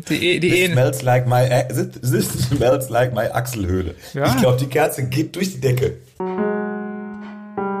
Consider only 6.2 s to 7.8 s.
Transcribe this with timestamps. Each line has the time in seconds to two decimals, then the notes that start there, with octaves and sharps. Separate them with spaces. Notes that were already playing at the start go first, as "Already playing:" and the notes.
Already playing: F#3
6.38 G#3
7.57 G3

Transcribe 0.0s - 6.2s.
Die, die this smells like my, äh, this smells like my Achselhöhle. Ja. Ich glaube, die Kerze geht durch die Decke.